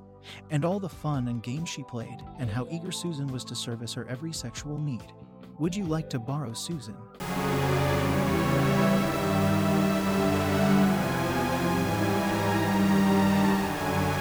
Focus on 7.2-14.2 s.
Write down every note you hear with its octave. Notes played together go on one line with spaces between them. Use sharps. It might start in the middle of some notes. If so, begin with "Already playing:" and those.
Already playing: F2 C#3 F#3 G#4
D5
E2 C#3 E3 G3 C#5
E5
G2 D#3 G3
E5
F#2 D3 G3 E5
F#5
E2 C3 F3 G#5
G#2 E3 G3
A#5
G2 D#3 G3
A5
F#2 D3 F#3 G#5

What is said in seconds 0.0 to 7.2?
and all the fun and games she played, and how eager Susan was to service her every sexual need. Would you like to borrow Susan